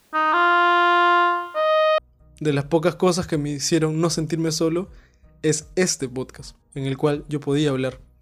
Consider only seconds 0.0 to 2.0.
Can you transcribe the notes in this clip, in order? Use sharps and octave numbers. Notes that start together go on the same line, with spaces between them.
D#4
F4
D#5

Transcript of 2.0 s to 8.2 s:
De las pocas cosas que me hicieron no sentirme solo es este podcast, en el cual yo podía hablar,